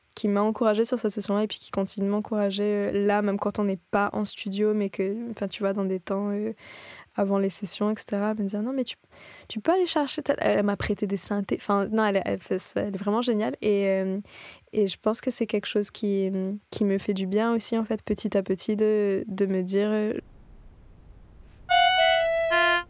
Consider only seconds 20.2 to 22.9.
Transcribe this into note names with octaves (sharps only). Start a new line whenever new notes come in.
F5 F#5
E5
F4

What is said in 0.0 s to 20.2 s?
qui m'a encouragée sur cette session-là et puis qui continue de m'encourager euh, là, même quand on n'est pas en studio, mais que, enfin, tu vois, dans des temps euh, avant les sessions, etc., me dire non, mais tu, tu peux aller chercher. Elle m'a prêté des synthés. Enfin, non, elle, elle, est vraiment géniale. Et, euh, et je pense que c'est quelque chose qui, qui me fait du bien aussi, en fait, petit à petit, de, de me dire